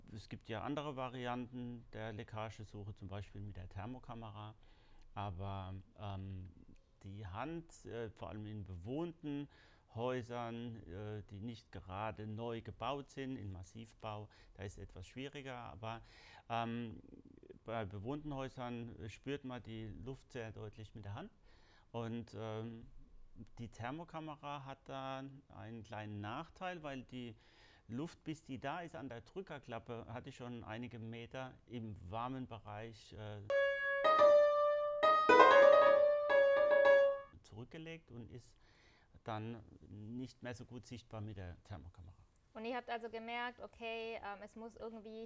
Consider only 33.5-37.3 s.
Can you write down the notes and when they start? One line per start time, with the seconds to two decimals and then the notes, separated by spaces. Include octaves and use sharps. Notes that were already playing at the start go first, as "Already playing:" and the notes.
Already playing: C#5
34.04 D#5
34.19 D5
35.03 D#5
35.29 B4
35.39 C5
35.51 C#5
35.62 D5
35.72 D#5
35.81 C#5
35.86 D5
36.30 C#5
36.56 D5
36.71 C#5
36.85 C#5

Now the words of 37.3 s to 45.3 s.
zurückgelegt und ist dann nicht mehr so gut sichtbar mit der Thermokamera. Und ihr habt also gemerkt, okay, ähm, es muss irgendwie